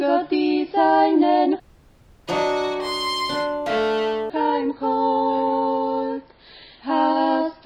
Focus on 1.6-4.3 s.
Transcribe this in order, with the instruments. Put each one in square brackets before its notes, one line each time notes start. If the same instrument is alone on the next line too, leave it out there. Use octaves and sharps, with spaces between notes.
[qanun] F#3 D4 D#5 [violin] F#4
[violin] C6
[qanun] D4
[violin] A3 [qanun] F5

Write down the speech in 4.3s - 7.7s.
heimholt. Hast